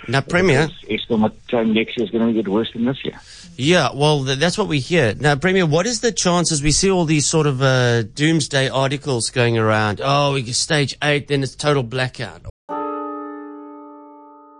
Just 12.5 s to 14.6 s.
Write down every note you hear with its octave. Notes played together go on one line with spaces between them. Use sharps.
D4 G#4 A4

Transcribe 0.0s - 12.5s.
Now, Premier- Because Estimate time next year is going to get worse than this year. Yeah, well, th- that's what we hear. Now, Premier, what is the chances? We see all these sort of uh, doomsday articles going around. Oh, we get stage eight, then it's total blackout.